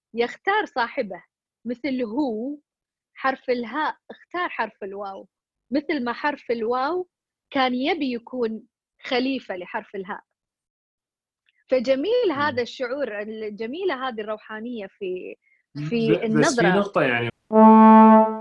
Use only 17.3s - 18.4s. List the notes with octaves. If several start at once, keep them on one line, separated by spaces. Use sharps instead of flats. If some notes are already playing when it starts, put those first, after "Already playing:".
A3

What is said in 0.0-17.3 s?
يختار صاحبه. مثل هو حرف الهاء اختار حرف الواو. مثل ما حرف الواو كان يبي يكون خليفة لحرف الهاء. فجميل هذا الشعور الجميله هذه الروحانية في في ب- بس في. نقطة يعني